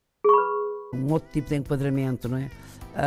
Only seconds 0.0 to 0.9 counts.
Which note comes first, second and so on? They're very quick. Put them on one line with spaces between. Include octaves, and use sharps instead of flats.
G#4 C#6 B5 B4